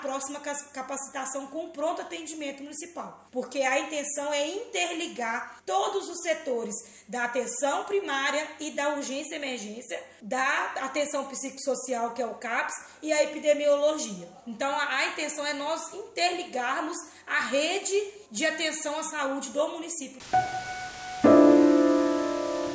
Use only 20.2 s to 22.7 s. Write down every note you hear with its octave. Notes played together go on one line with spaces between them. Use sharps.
F#5
D4 E4 F4 A4 C5 D#5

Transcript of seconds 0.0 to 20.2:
próxima capacitação com pronto atendimento municipal, porque a intenção é interligar todos os setores da atenção primária e da urgência e emergência, da atenção psicossocial, que é o CAPS, e a epidemiologia. Então a, a intenção é nós interligarmos a rede de atenção à saúde do município